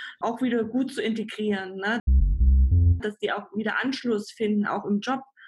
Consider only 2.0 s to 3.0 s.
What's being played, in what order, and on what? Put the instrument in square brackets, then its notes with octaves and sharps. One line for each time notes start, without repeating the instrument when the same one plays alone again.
[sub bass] C2
F#1
C2
F2